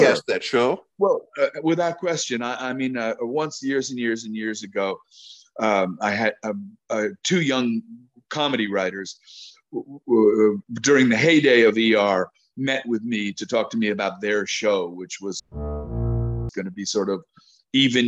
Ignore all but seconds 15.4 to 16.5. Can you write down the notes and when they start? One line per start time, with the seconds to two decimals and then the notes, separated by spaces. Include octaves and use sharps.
15.53 D2
15.87 A#1